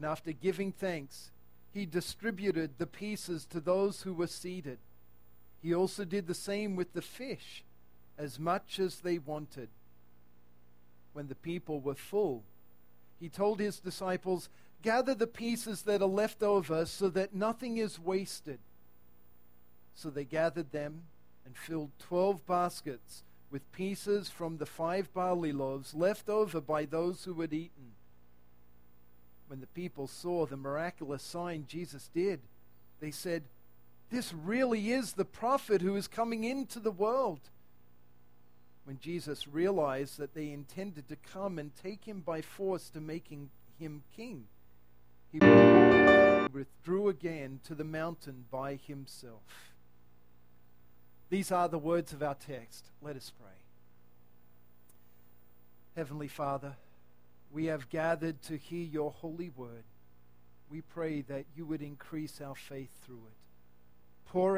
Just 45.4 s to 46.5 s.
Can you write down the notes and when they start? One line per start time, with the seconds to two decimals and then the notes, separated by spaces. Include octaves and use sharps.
45.41 A#2 G3 D4
45.57 D4
45.74 F#4
45.91 D5
46.07 D5